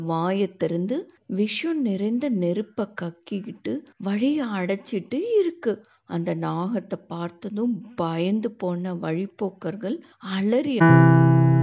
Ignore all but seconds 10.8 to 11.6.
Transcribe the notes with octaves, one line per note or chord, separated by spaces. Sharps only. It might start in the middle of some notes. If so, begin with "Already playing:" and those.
Already playing: E3
C3